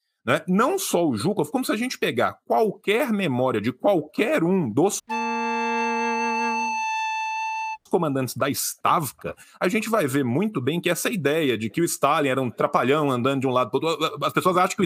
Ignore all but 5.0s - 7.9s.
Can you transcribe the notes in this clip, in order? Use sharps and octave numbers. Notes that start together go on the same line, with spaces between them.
A#3 A5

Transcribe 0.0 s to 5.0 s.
Né? Não só o Zhukov, como se a gente pegar qualquer memória de qualquer um dos